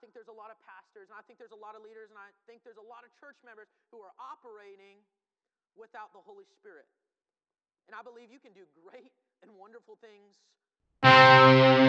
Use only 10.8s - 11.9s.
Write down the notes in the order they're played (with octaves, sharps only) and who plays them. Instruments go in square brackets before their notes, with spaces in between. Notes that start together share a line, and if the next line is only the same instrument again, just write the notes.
[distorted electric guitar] C3 [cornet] C4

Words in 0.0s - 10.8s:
think there's a lot of pastors and I think there's a lot of leaders and I think there's a lot of church members who are operating without the Holy Spirit. And I believe you can do great and wonderful things